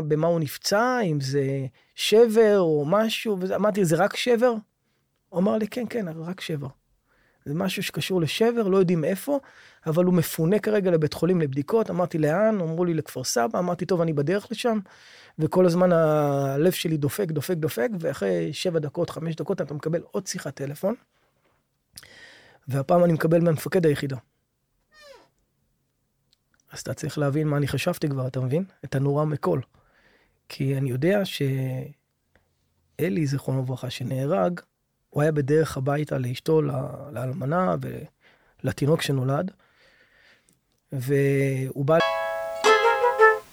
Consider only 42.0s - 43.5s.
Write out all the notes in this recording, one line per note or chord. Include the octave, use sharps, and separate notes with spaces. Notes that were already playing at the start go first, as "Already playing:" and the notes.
Already playing: C#5 E5 G#5 B5
G#4 A4 C5 E5 G#5
A#4
B4
A4